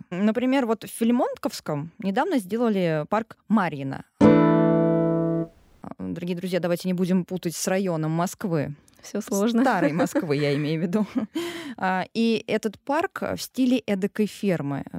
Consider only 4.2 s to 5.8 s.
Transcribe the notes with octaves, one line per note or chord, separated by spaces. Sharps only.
E3 A3 D4